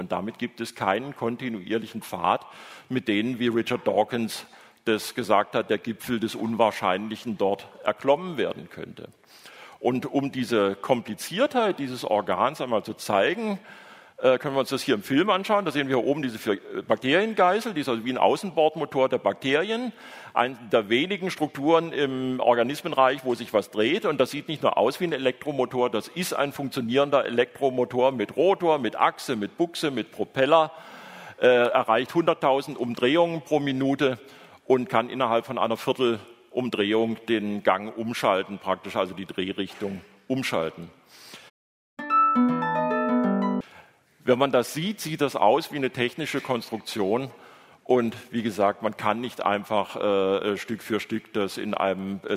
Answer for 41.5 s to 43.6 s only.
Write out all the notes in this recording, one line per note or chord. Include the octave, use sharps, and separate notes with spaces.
D4
E6
B3
E3
A5
D#5
A4
B3
G3
B5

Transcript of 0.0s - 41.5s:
Und damit gibt es keinen kontinuierlichen Pfad, mit denen, wie Richard Dawkins das gesagt hat, der Gipfel des Unwahrscheinlichen dort erklommen werden könnte. Und um diese Kompliziertheit dieses Organs einmal zu zeigen, äh, können wir uns das hier im Film anschauen. Da sehen wir hier oben diese äh, Bakteriengeißel, die ist also wie ein Außenbordmotor der Bakterien. Eine der wenigen Strukturen im Organismenreich, wo sich was dreht. Und das sieht nicht nur aus wie ein Elektromotor, das ist ein funktionierender Elektromotor mit Rotor, mit Achse, mit Buchse, mit Propeller, äh, erreicht 100.000 Umdrehungen pro Minute und kann innerhalb von einer Viertel Umdrehung den Gang umschalten, praktisch also die Drehrichtung umschalten.